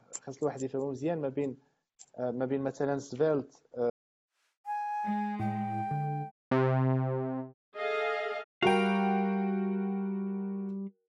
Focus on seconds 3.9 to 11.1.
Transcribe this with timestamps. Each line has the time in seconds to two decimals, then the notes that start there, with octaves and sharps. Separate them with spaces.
4.66 G#5
5.04 G#3
5.39 A2 G5
5.91 D3
6.51 C3
7.75 G#4 A4 D#5 F5
8.62 G3 F#4 A#4 F5 G5